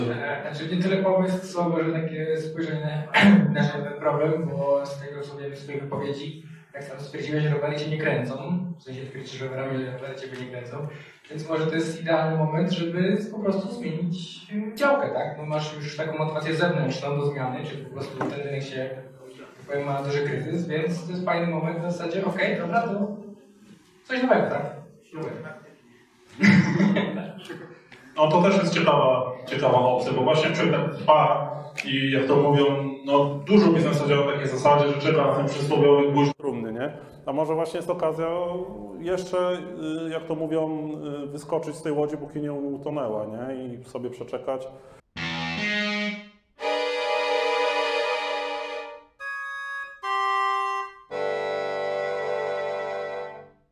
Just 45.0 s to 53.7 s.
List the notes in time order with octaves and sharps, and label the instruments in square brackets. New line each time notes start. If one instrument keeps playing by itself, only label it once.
[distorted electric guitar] E2
G#3
[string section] D4 G#4 A#4 B4 D5 D#5
[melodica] C#5 D#6
G4 C6
[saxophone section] G2 D3 A3 B4